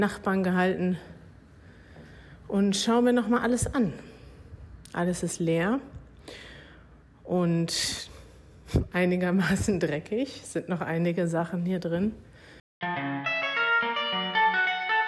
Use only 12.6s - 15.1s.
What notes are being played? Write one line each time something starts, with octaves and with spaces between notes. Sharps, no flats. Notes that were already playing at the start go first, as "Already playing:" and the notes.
F3
C#3
E5
C#5
A#4
A#3
D5
F#3
A4
F#4
F#5
A4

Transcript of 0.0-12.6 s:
Nachbarn gehalten und schaue mir nochmal alles an. Alles ist leer und einigermaßen dreckig. Es sind noch einige Sachen hier drin.